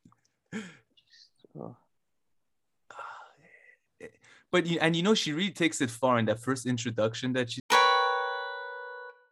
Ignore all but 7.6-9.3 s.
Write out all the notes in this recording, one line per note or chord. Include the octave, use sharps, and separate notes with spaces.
A#4 B4 C#5 G5